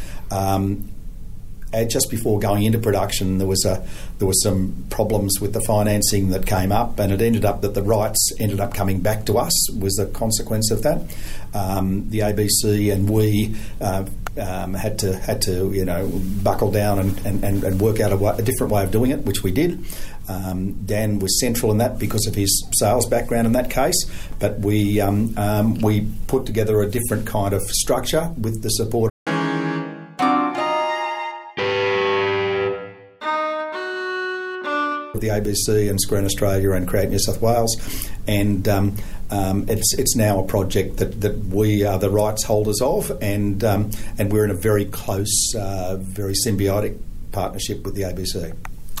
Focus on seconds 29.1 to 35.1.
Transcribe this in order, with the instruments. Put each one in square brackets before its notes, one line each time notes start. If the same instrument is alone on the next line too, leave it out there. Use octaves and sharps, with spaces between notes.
[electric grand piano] D#3 E3 G#3 C#4
[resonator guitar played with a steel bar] F#3 C4 F4 [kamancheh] D4 [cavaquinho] F#4 D6
[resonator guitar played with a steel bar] F4 D#5 [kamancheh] G#5 [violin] A#5 C6
[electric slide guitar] G4 B4
[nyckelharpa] D#4
F#4
D4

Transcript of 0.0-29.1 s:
Um, just before going into production, there was a there was some problems with the financing that came up, and it ended up that the rights ended up coming back to us. Was a consequence of that. Um, the ABC and we uh, um, had to had to you know buckle down and, and, and work out a, way, a different way of doing it, which we did. Um, Dan was central in that because of his sales background in that case, but we um, um, we put together a different kind of structure with the support